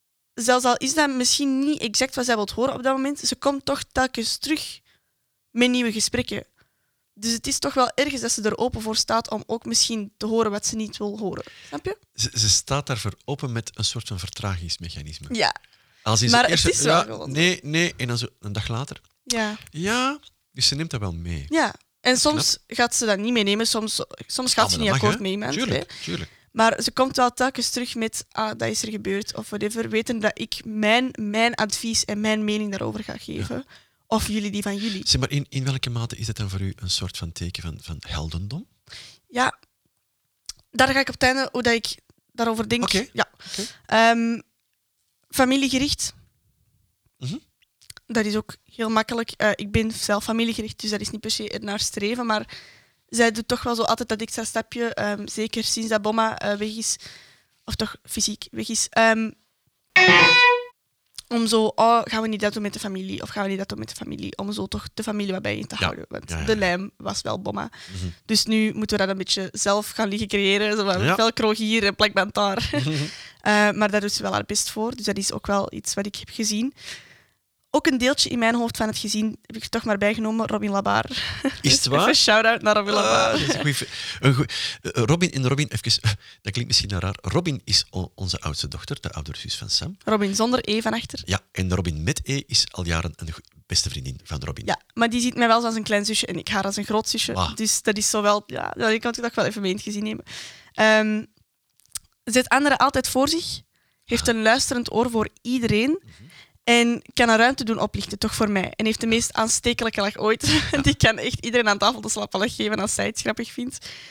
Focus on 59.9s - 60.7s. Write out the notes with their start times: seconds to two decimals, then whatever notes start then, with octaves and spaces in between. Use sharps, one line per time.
59.97 F#4
60.08 F3
60.19 B4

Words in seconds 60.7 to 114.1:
om zo, oh, gaan we niet dat doen met de familie? Of gaan we niet dat doen met de familie? Om zo toch de familie wat bijeen te Ja. houden. Want Ja, ja, de lijm was wel Bomma. Mhm. Dus nu moeten we dat een beetje zelf gaan liggen creëren. Zo van velcro hier en plakband daar. Eh, maar daar doet ze wel haar best voor. Dus dat is ook wel iets wat ik heb gezien. Ook een deeltje in mijn hoofd van het gezien heb ik er toch maar bijgenomen. Robin Labar. Is het waar? Even shout-out naar Robin Ah, Labar. een goeie een goeie- eh, Robin en Robin, even, eh, dat klinkt misschien raar. Robin is onze oudste dochter, de oudere zus van Sam. Robin zonder E van achter. Ja, en Robin met E is al jaren een beste vriendin van Robin. Ja, maar die ziet mij wel als een klein zusje en ik haar als een groot zusje. Wauw. Dus dat is zo wel... Ja, dat kan ik toch wel even mee in het gezien nemen. Ehm, zet anderen altijd voor zich. Heeft een luisterend oor voor iedereen. En kan een ruimte doen oplichten, toch voor mij. En heeft de meest aanstekelijke lach ooit. Die kan echt iedereen aan tafel de slappe lach geven als zij het grappig vindt.